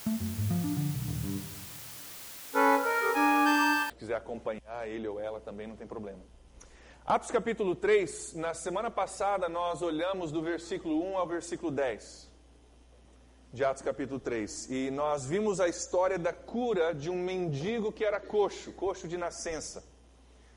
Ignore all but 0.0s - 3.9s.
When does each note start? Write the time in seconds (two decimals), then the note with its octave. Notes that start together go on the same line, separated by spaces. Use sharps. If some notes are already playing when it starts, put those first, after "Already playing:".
0.06 A3
0.20 F#2
0.38 G#2
0.50 F3
0.64 D4
0.77 D3
0.94 B1
1.08 D#1
1.24 G2
2.54 C#4 A4 B4 F6
2.85 A#4 D#5
3.01 G4 A4 D#6
3.15 D4 G#5 A#5
3.45 A5 G6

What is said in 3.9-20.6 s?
Se quiser acompanhar ele ou ela também, não tem problema. Atos capítulo 3, na semana passada nós olhamos do versículo 1 ao versículo 10 de Atos capítulo 3 e nós vimos a história da cura de um mendigo que era coxo, coxo de nascença.